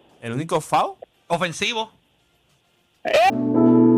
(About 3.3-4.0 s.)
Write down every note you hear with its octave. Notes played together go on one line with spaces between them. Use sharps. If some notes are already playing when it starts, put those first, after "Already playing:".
Already playing: B2 A3 D4
B2 B3 E4 A4